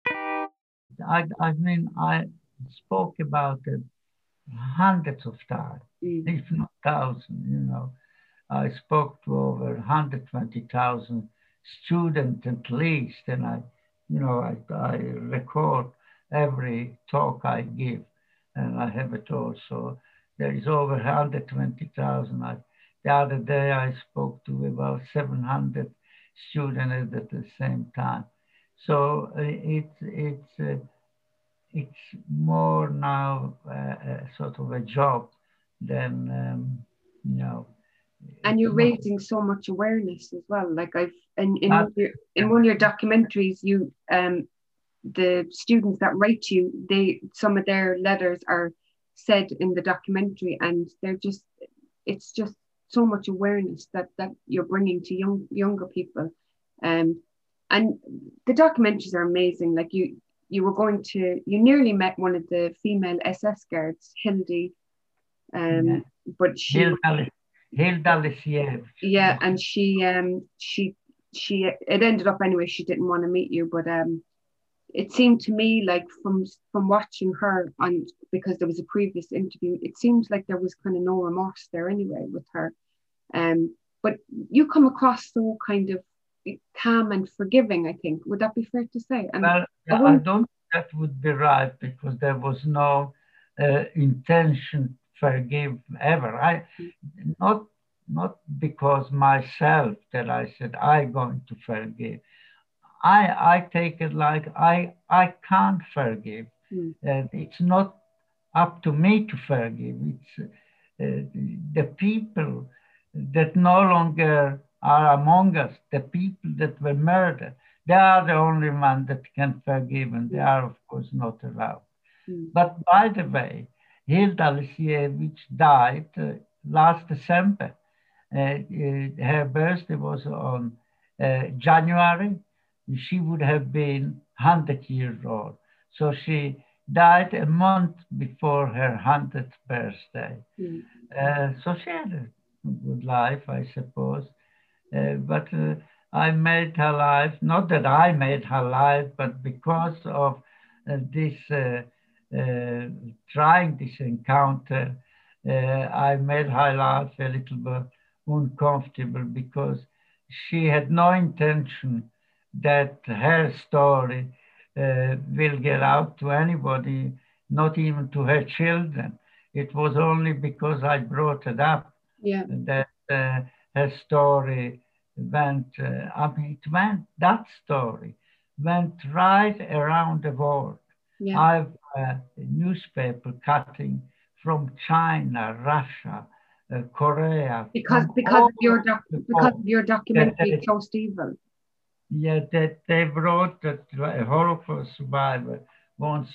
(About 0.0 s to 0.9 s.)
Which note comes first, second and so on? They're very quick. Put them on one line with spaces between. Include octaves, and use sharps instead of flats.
B4 D#4 G4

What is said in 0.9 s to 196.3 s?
I I mean I spoke about it hundreds of times, mm. if not thousands. You know, I spoke to over 120,000 students at least, and I you know, I, I record every talk I give. and I have it also. There is over 120,000. The other day I spoke to about 700 students at the same time. So uh, it's it's uh, it's more now uh, sort of a job than um, you know. And you're raising so much awareness as well. Like I've in in, one, your, in one of your documentaries, you um the students that write to you, they some of their letters are said in the documentary, and they're just it's just so much awareness that that you're bringing to young younger people. Um, and the documentaries are amazing. Like you, you were going to, you nearly met one of the female SS guards, Hildy. Um, yeah. but she, Hilda, Hilda Yeah, and she, um, she, she, it ended up anyway. She didn't want to meet you, but um, it seemed to me like from from watching her and because there was a previous interview, it seems like there was kind of no remorse there anyway with her. Um, but you come across so kind of calm and forgiving, I think. Would that be fair to say? And well, I, I don't that would be right because there was no uh, intention to forgive ever. I not not because myself that I said I'm going to forgive. I I take it like I I can't forgive. Mm. Uh, it's not up to me to forgive. It's uh, the people that no longer are among us, the people that were murdered. They are the only ones that can forgive, and they are, of course, not allowed. Mm. But by the way, Hilda Lisiewicz died uh, last December. Uh, uh, her birthday was on uh, January. She would have been 100 years old. So she died a month before her 100th birthday. Mm. so she had a good life, I suppose. Uh, but uh, I made her life, not that I made her life, but because of uh, this trying this encounter, I made her life a little bit uncomfortable because she had no intention that her story uh, will get out to anybody, not even to her children. It was only because I brought it up yeah. that uh, her story went, uh, I mean, it went, that story went right around the world. Yeah. I've newspaper cutting from China, Russia, Korea. Because because of your doc, because of your documentary Close Evil. Yeah, that they wrote that a Holocaust survivor wants